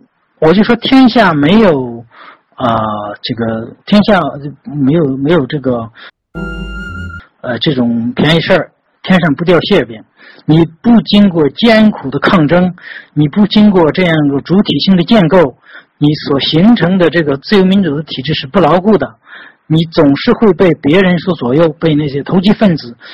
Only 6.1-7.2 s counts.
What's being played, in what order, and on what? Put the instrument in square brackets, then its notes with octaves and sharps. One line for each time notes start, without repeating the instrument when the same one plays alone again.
[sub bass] G#1 [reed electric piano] E3 F#3 G3 [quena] F6
[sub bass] F2